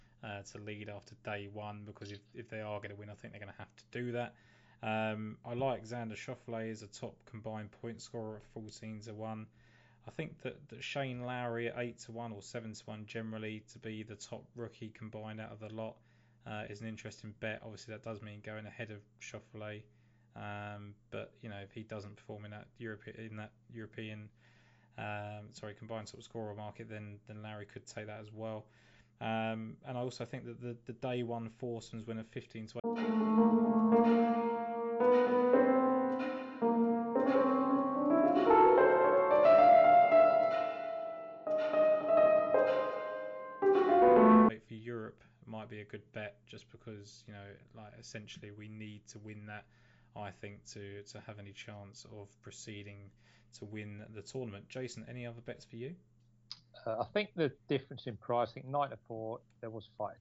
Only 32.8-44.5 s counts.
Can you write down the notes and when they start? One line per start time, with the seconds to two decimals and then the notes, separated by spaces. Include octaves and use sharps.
32.84 A#3
33.02 A3
33.20 A3
33.38 A#3
33.65 A3
33.92 A#3
35.00 B3
35.27 B3
35.53 C4
36.62 A#3
37.15 C4
37.26 C#4
37.35 C4
37.69 C#4
37.96 D4
38.10 E4
38.23 F4
38.36 F#4
38.46 A#4
38.50 A4
38.64 B4
38.78 C5
39.04 C#5
39.31 D5
39.45 E5
39.58 F5
39.71 E5
39.84 F5
40.12 E5
41.47 D#5
41.73 D#5
42.01 D#5
42.08 E5
42.17 D#5
42.54 C5
43.62 G4
43.75 F#4
43.89 F4
44.02 B3
44.16 A3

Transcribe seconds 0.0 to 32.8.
uh, to lead after day one because if, if they are going to win, I think they're going to have to do that. Um, I like Xander Schauffele as a top combined point scorer at 14 to 1. I think that, that Shane Lowry at 8 to 1 or 7 to 1 generally to be the top rookie combined out of the lot uh, is an interesting bet. Obviously, that does mean going ahead of Schauffele. Um, but you know, if he doesn't perform in that European in that European um, sorry, combined sort of scorer market, then then Larry could take that as well. Um, and I also think that the, the day one foursomes win a 15 to